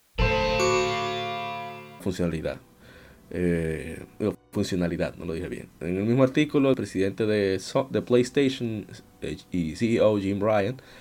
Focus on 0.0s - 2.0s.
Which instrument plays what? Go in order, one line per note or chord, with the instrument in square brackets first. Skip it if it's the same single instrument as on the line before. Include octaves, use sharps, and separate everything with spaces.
[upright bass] A2 D3 [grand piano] A4 C5 [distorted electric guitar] F5 B5
[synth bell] F#4 C#6 D6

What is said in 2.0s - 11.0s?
funcionalidad. Eh, funcionalidad, no lo dije bien. En el mismo artículo, el presidente de, de PlayStation eh, y CEO Jim Ryan,